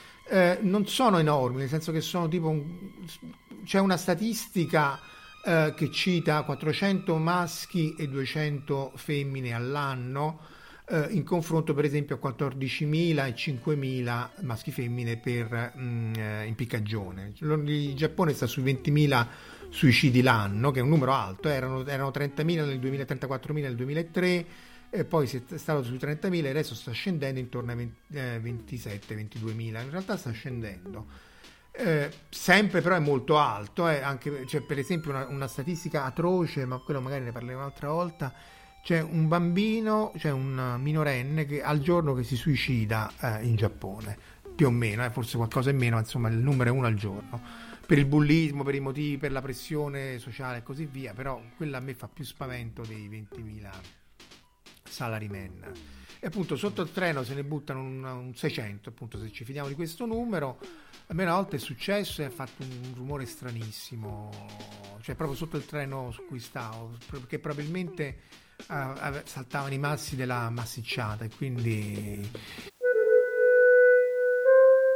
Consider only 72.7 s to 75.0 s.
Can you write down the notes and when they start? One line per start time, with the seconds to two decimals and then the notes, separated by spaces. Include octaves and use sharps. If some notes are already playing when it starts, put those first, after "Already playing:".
72.83 B4
72.94 A4
73.05 B4
74.45 C5